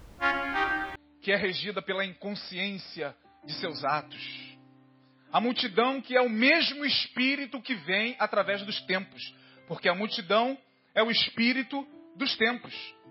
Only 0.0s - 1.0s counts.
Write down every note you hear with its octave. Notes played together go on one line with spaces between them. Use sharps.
C#4 F4
D#4 G4